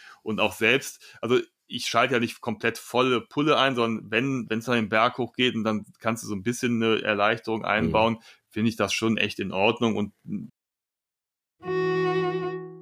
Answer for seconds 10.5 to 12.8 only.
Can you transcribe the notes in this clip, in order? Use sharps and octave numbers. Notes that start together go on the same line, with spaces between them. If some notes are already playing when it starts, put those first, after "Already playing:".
E3 F#4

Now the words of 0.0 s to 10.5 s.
Und auch selbst, also ich schalte ja nicht komplett volle Pulle ein, sondern wenn wenn es dann den Berg hochgeht und dann kannst du so ein bisschen eine Erleichterung einbauen, mhm. finde ich das schon echt in Ordnung und